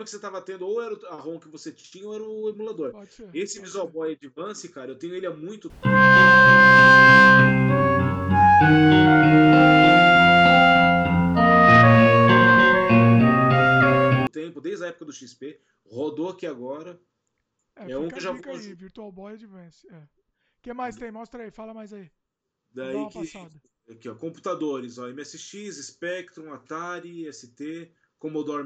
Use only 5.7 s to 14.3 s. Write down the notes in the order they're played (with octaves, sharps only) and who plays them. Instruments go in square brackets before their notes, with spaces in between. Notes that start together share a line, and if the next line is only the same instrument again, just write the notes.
[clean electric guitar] C2 [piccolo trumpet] C5
[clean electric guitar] F#3
C2
C3
C2
C3
[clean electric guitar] F#2 [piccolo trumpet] C#5
[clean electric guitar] F#2
[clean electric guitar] F#2 [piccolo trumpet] G#5
[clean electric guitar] D#3 [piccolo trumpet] F#5
[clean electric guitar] F#3
[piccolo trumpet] F5
[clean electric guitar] D#3
C4
F3
F2
C4
F2
F2
[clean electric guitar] A#3 [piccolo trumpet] D#5
[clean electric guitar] A#2
[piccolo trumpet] C#5
[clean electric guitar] A#2
[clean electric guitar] F#3 [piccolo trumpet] C5
[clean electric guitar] F#3
[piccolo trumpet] C#5
[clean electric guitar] A#2
[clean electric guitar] C3 [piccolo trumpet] D#5
[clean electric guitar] C3 [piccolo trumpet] F5
[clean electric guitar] C3 [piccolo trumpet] C#5
[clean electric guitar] C3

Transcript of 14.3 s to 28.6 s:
tempo, desde a época do XP, rodou aqui agora. É, é um que já vou... aí, Virtual Boy Advance. É. O que mais tem? Mostra aí, fala mais aí. Daí que, aqui, ó, computadores, ó, MSX, Spectrum, Atari, ST, Commodore